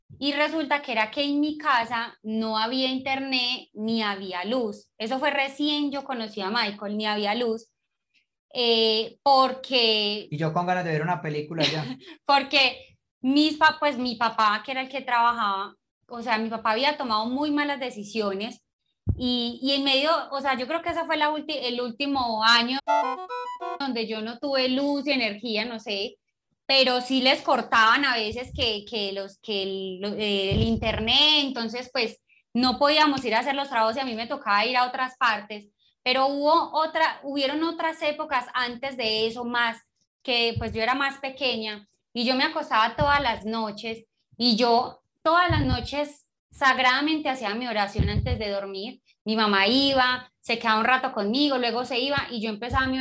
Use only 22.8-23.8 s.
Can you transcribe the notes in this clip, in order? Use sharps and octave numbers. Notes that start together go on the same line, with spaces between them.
D4 E5 F5
C4 B4 C6
F#4
B4 E6
B5
F4 F#4 B4 F5